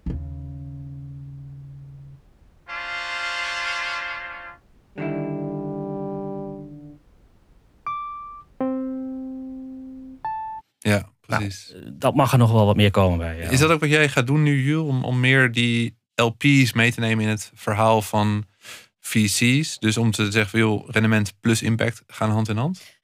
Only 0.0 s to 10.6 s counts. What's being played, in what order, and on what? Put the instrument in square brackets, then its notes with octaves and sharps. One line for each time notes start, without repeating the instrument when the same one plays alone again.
[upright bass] D#2 C#3
[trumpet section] C#4 D4 F4 C5
[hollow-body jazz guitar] D3 D#3 E4 [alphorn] G3
[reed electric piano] D6
C4
A5